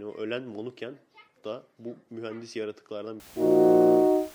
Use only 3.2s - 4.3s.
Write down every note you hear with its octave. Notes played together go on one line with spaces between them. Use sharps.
A#2 F3 D#4 F#4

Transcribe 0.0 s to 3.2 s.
o ölen Monuken da bu mühendis yaratıklardan